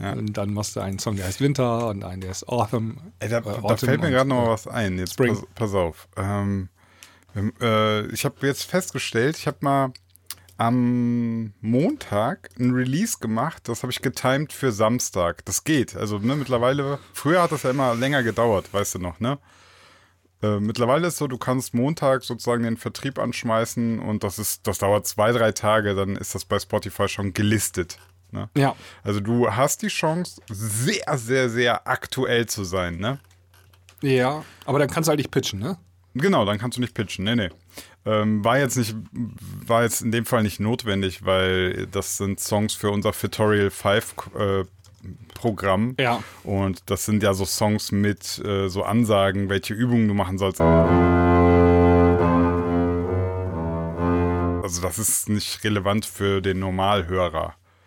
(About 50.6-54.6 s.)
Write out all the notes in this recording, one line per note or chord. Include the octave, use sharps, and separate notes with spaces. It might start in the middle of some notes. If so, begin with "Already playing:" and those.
Already playing: E2
F2
F2
F2
F#2
E2
F2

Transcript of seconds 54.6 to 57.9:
Also das ist nicht relevant für den Normalhörer.